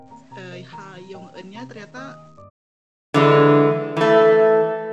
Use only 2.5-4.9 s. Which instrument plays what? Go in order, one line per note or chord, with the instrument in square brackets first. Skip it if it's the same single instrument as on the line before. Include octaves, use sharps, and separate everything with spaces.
[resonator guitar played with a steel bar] D3 E3 G#3
E3 A3